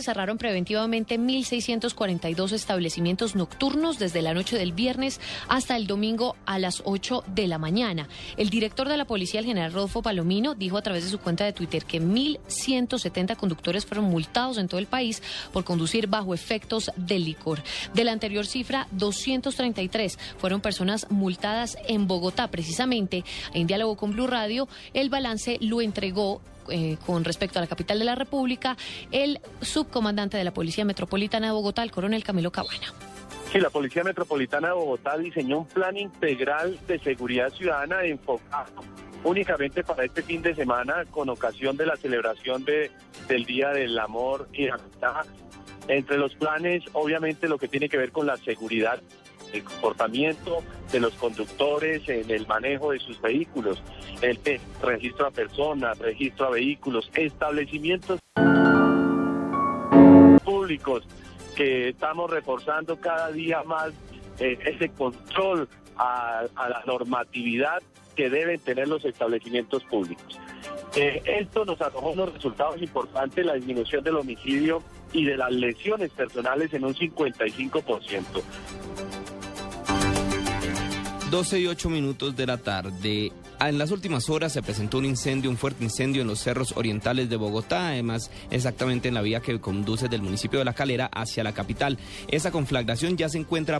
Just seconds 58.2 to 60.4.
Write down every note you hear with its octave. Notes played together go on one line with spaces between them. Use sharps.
C#3 F3 A3 F#6
F6
F#6
F6
D6
C#6
F#2 C#3 F3 A3 C#4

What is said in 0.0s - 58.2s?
cerraron preventivamente 1.642 establecimientos nocturnos desde la noche del viernes hasta el domingo a las 8 de la mañana. El director de la policía, el general Rodolfo Palomino, dijo a través de su cuenta de Twitter que 1.170 conductores fueron multados en todo el país por conducir bajo efectos de licor. La anterior cifra, 233 fueron personas multadas en Bogotá. Precisamente, en diálogo con Blue Radio, el balance lo entregó eh, con respecto a la capital de la República el subcomandante de la Policía Metropolitana de Bogotá, el coronel Camilo Cabana. Sí, la Policía Metropolitana de Bogotá diseñó un plan integral de seguridad ciudadana enfocado únicamente para este fin de semana con ocasión de la celebración de, del Día del Amor y la Amistad entre los planes, obviamente, lo que tiene que ver con la seguridad, el comportamiento de los conductores en el manejo de sus vehículos, el registro a personas, registro a vehículos, establecimientos